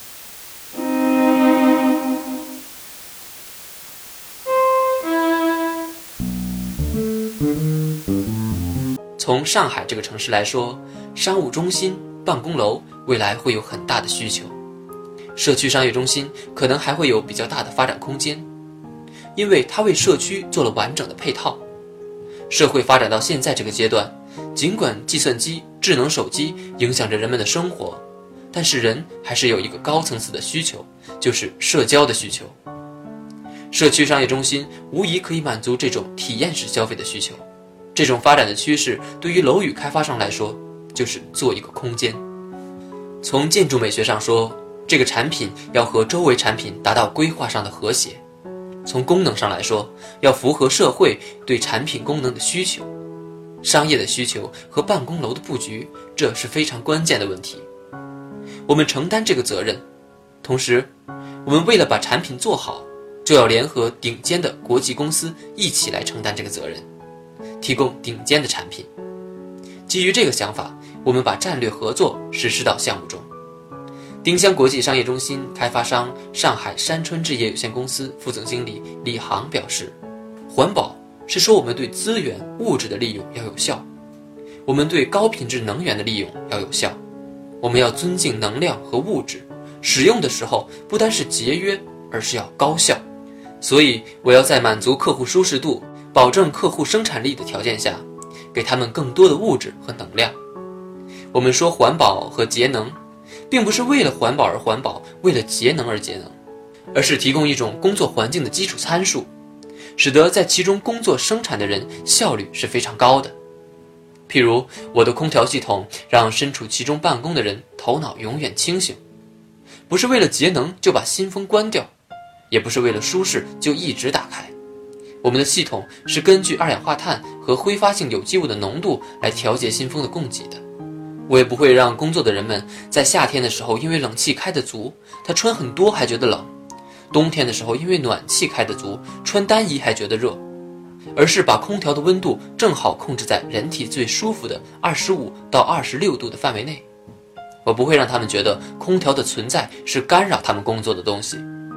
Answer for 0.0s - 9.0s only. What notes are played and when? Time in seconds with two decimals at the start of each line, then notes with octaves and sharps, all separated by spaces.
0.76 C4 D#4
4.47 C5
5.04 E4
6.20 B1
6.79 D2
6.94 A3
7.41 D3
7.56 D#3
8.08 G2
8.27 A2
8.51 F2
8.75 C3